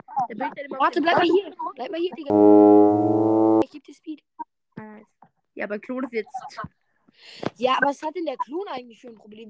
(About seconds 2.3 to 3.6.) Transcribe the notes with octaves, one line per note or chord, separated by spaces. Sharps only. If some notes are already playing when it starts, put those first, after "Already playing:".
Already playing: G#2
A2